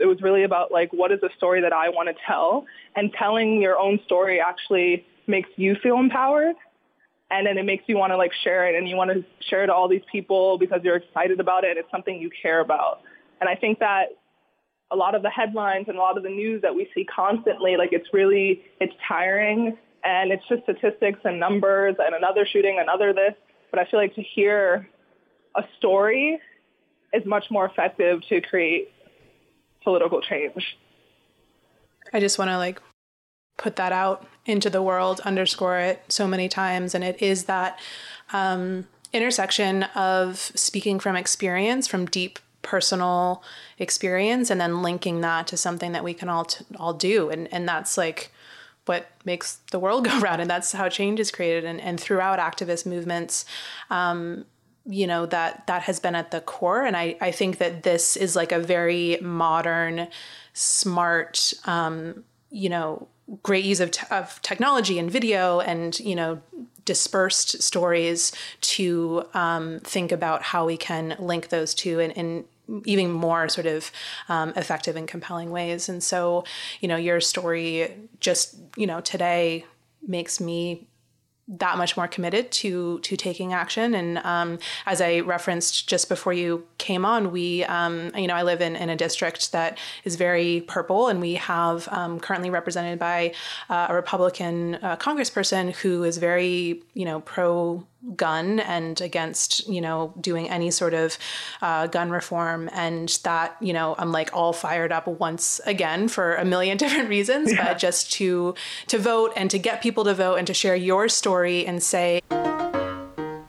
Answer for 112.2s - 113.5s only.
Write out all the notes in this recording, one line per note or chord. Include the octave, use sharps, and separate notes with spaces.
D#3 F4
D#4
F4
F#2 C#4
D#3